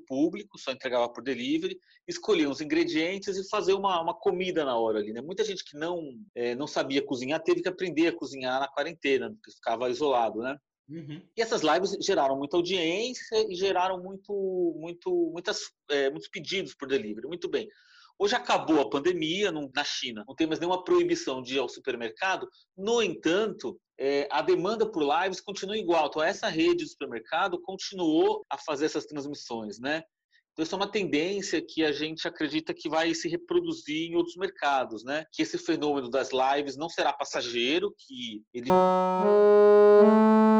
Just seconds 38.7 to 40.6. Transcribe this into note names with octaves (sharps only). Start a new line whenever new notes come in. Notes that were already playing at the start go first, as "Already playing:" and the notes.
Already playing: F#3
G#3
A3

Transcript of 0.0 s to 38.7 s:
público, só entregava por delivery, escolher os ingredientes e fazer uma, uma comida na hora ali. Né? Muita gente que não é, não sabia cozinhar teve que aprender a cozinhar na quarentena, porque ficava isolado, né? Uhum. E essas lives geraram muita audiência e geraram muito, muito, muitas, é, muitos pedidos por delivery. Muito bem. Hoje acabou a pandemia na China, não tem mais nenhuma proibição de ir ao supermercado. No entanto, é, a demanda por lives continua igual. Então, essa rede de supermercado continuou a fazer essas transmissões, né? Então, isso é uma tendência que a gente acredita que vai se reproduzir em outros mercados, né? Que esse fenômeno das lives não será passageiro, que ele